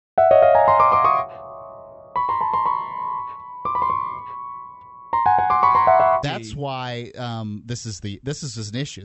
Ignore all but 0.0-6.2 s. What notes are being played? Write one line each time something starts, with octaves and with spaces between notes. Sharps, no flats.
E5 F#5
C#5 D#5
D#5 F5
G#5 A#5
A#5 C6
C6 D6
C6 D6
C#6 D#6
B5 C#6
A#5 C6
A5 B5
A#5 C6
B5 C#6
C6 D6
B5
C6
B5 C#6
A#5 C6
F#5 G#5
F#5 G#5
C6 D6
B5 C#6
A#5 C6
E5 F#5
E5 F#5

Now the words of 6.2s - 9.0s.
That's why um, this is the this is an issue.